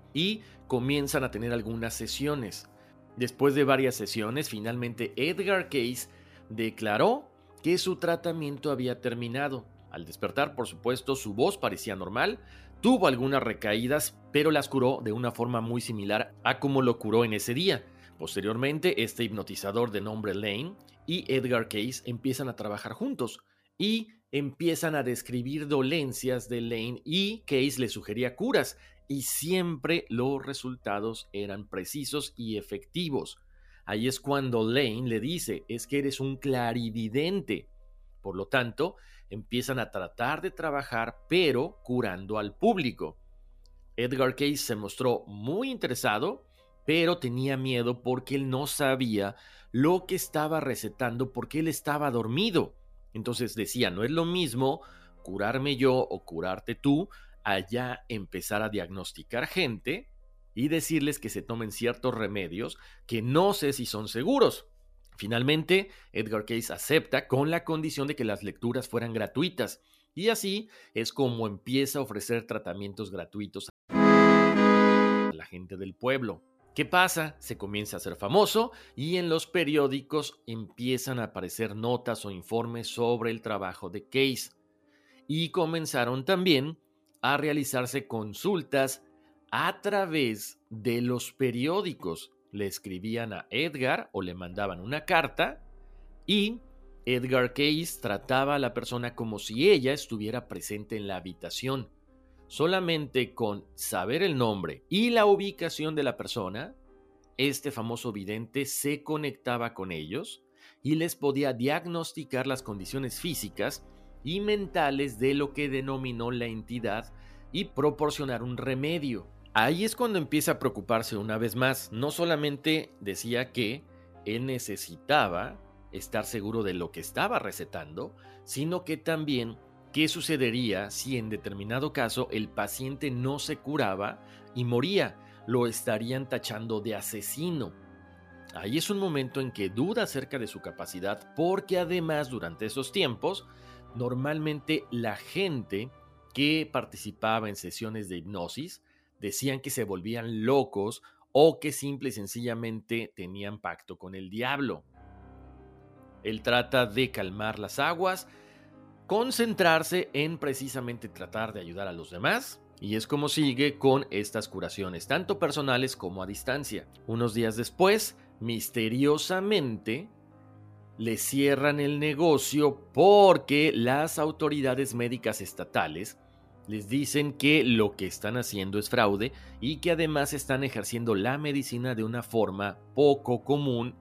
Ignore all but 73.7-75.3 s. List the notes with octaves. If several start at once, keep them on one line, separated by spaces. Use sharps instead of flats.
E3 G#3 C4 E4 G#4
G#3 C4 D#4 G#4 B4